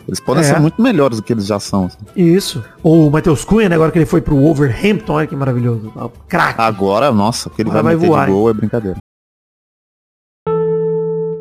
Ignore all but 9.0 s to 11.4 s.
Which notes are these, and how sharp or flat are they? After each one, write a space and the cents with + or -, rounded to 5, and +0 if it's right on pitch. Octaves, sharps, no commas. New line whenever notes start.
E3 +0 A4 +0